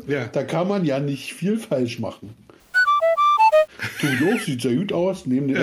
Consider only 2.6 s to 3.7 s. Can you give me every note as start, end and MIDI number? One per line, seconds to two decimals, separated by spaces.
2.75 2.86 90
2.86 2.99 86
3.01 3.14 76
3.17 3.37 86
3.38 3.48 81
3.52 3.60 75